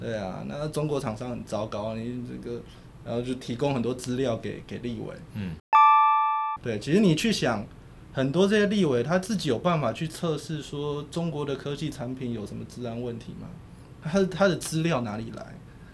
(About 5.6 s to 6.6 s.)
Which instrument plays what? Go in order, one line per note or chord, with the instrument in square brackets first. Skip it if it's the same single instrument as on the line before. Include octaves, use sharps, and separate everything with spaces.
[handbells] A5 D6